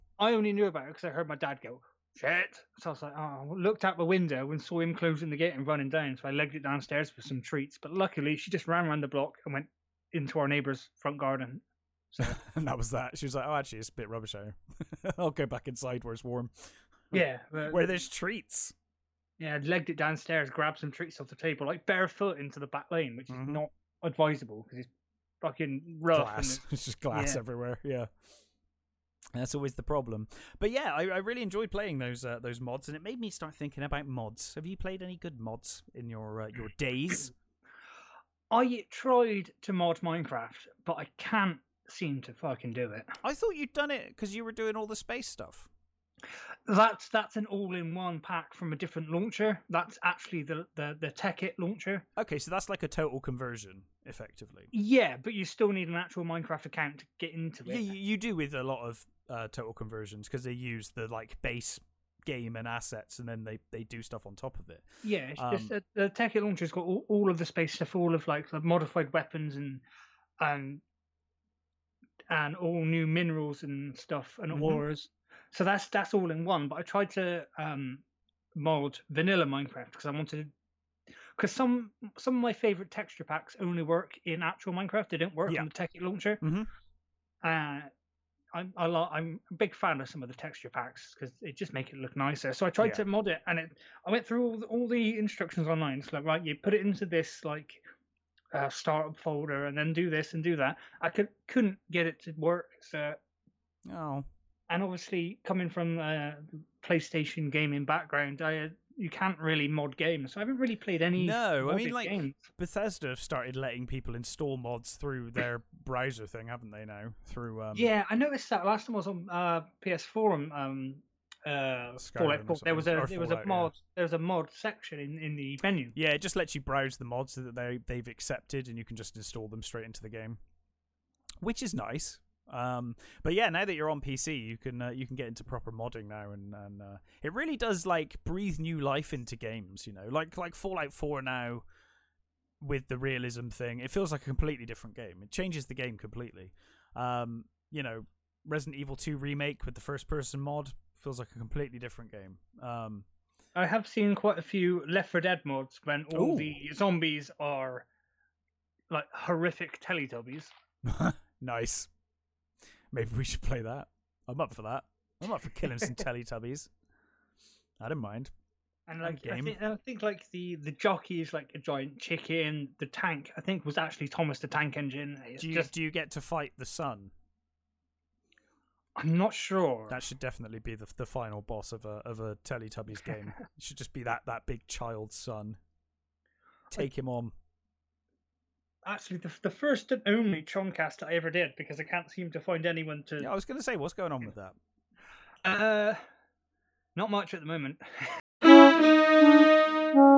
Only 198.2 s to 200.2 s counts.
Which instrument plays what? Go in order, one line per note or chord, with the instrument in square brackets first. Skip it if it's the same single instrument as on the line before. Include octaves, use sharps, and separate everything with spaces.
[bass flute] C#4 [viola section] E4
[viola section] D#4
[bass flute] D4
C#4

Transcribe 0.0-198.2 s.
I only knew about it because I heard my dad go, shit. So I was like, oh, looked out the window and saw him closing the gate and running down. So I legged it downstairs for some treats. But luckily, she just ran around the block and went into our neighbour's front garden. So, And that was that. She was like, "Oh, actually, it's a bit rubbish out. I'll go back inside where it's warm, yeah. where there's treats." yeah, I'd legged it downstairs, grabbed some treats off the table, like barefoot into the back lane, which Mhm. is not advisable because it's fucking rough. glass. It's just glass Yeah. everywhere. Yeah. That's always the problem. But yeah, I, I really enjoyed playing those uh, those mods, and it made me start thinking about mods. Have you played any good mods in your uh, your days? I tried to mod Minecraft, but I can't seem to fucking do it. I thought you'd done it because you were doing all the space stuff. That's that's an all-in-one pack from a different launcher. That's actually the the the Tekkit launcher. Okay, so that's like a total conversion, effectively. Yeah, but you still need an actual Minecraft account to get into it. Yeah, you, you do with a lot of uh, total conversions because they use the like base game and assets, and then they they do stuff on top of it. Yeah, it's Um, just that the Tekkit launcher's got all, all of the space stuff, all of like the modified weapons and and and all new minerals and stuff and Mhm. ores. So that's that's all in one. But I tried to um, mod vanilla Minecraft because I wanted because some some of my favorite texture packs only work in actual Minecraft. They don't work Yeah. on the Tekkit launcher. Mhm. Uh, I'm I lo- I'm a big fan of some of the texture packs because they just make it look nicer. So I tried Yeah. to mod it, and it I went through all the, all the instructions online. It's like right, you put it into this like uh, startup folder, and then do this and do that. I could couldn't get it to work. So Oh, and obviously coming from a PlayStation gaming background, I you can't really mod games. So I haven't really played any. No, I mean, like- games. Bethesda have started letting people install mods through their browser thing, haven't they? Now through um, Yeah, I noticed that last time I was on uh, PS4 um, uh, Fallout there was a. There was a yeah. mod there was a mod section in, in the menu. Yeah, it just lets you browse the mods that they they've accepted, and you can just install them straight into the game, which is nice. Um, but yeah, now that you're on PC, you can uh, you can get into proper modding now, and and uh, it really does like breathe new life into games. You know, like like Fallout Four now with the realism thing, it feels like a completely different game. It changes the game completely. Um, you know, Resident Evil Two remake with the first person mod feels like a completely different game. Um, I have seen quite a few Left 4 Dead mods when all Ooh. the zombies are like horrific Teletubbies. nice. Maybe we should play that. I'm up for that. I'm up for killing some Teletubbies. I don't mind. And like I think, I think like the the jockey is like a giant chicken. The tank I think was actually Thomas the Tank Engine. It's Do you, just do you get to fight the sun? I'm not sure. That should definitely be the the final boss of a of a Teletubbies game. it should just be that that big child sun. Take him on. Actually, the the first and only Choncast I ever did because I can't seem to find anyone to. Yeah, I was going to say, what's going on with that? Uh, not much at the moment.